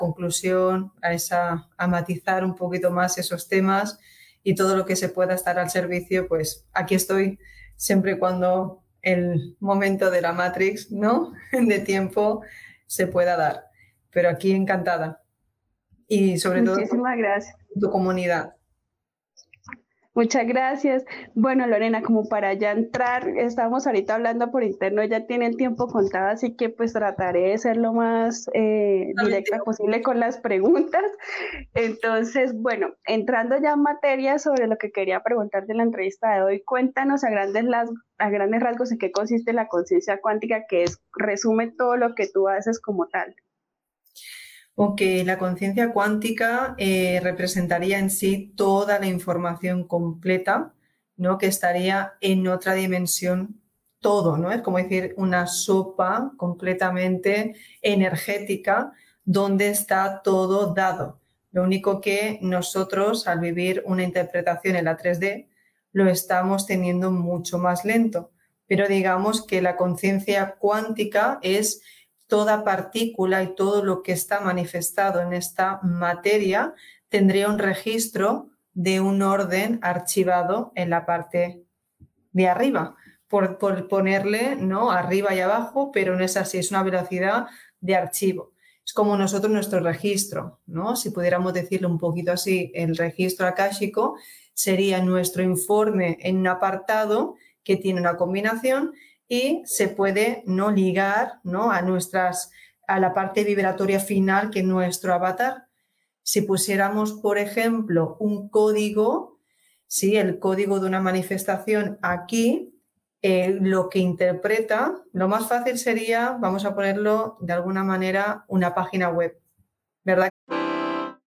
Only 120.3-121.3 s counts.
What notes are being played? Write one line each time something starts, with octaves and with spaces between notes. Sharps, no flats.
E3 G3 B3 C4 D4 E4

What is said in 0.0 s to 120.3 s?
conclusión, a, esa, a matizar un poquito más esos temas y todo lo que se pueda estar al servicio, pues aquí estoy siempre cuando el momento de la Matrix, ¿no? De tiempo se pueda dar. Pero aquí encantada. Y sobre todo gracias. tu comunidad. Muchas gracias. Bueno, Lorena, como para ya entrar, estamos ahorita hablando por interno, ya tiene el tiempo contado, así que pues trataré de ser lo más eh, directa posible con las preguntas. Entonces, bueno, entrando ya en materia sobre lo que quería preguntarte en la entrevista de hoy, cuéntanos a grandes, a grandes rasgos en qué consiste la conciencia cuántica, que es, resume todo lo que tú haces como tal o que la conciencia cuántica eh, representaría en sí toda la información completa, ¿no? Que estaría en otra dimensión todo, ¿no? Es como decir una sopa completamente energética donde está todo dado. Lo único que nosotros, al vivir una interpretación en la 3D, lo estamos teniendo mucho más lento. Pero digamos que la conciencia cuántica es toda partícula y todo lo que está manifestado en esta materia tendría un registro de un orden archivado en la parte de arriba, por, ponerle ¿no? arriba y abajo, pero no es así, es una velocidad de archivo. Es como nosotros nuestro registro, ¿no? Si pudiéramos decirlo un poquito así, el registro akáshico sería nuestro informe en un apartado que tiene una combinación y se puede no ligar ¿no? a nuestras a la parte vibratoria final que es nuestro avatar. Si pusiéramos, por ejemplo, un código, ¿sí? el código de una manifestación aquí, eh, lo que interpreta, lo más fácil sería, vamos a ponerlo de alguna manera, una página web. ¿Verdad